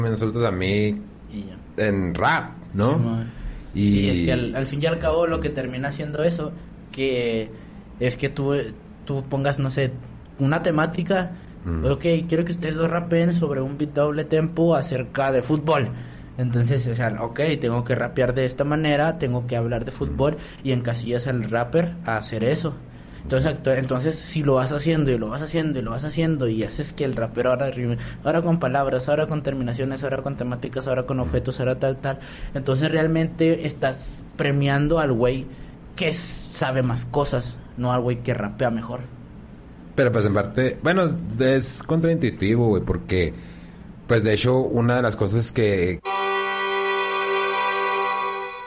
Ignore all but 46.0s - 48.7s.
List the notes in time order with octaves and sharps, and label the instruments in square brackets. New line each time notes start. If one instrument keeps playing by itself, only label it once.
[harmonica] G3 C#6 [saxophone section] G4 [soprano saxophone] B4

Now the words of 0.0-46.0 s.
me insultas a mí, Y ya. En rap, ¿no? Y... Y es que al, al fin y al cabo lo que termina siendo eso, que es que tú, tú pongas, no sé, una temática, Mm. ok, quiero que ustedes dos rapen sobre un beat doble tempo acerca de fútbol. Entonces, o sea, ok, tengo que rapear de esta manera, tengo que hablar de fútbol y encasillas al rapper a hacer eso. Entonces, entonces si lo vas haciendo y lo vas haciendo y lo vas haciendo y haces que el rapero ahora rime, ahora con palabras, ahora con terminaciones, ahora con temáticas, ahora con objetos, ahora tal, tal, entonces realmente estás premiando al güey que sabe más cosas, no al güey que rapea mejor. Pero pues en parte, bueno, es contraintuitivo, güey, porque, pues de hecho, una de las cosas que,